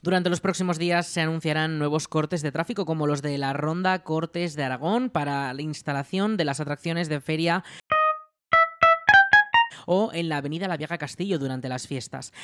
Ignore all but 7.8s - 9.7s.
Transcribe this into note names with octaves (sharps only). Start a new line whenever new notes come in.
D#5
E5
E5
G#5
G5
G#5
A#5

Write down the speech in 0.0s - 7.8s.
Durante los próximos días se anunciarán nuevos cortes de tráfico como los de la Ronda Cortes de Aragón para la instalación de las atracciones de feria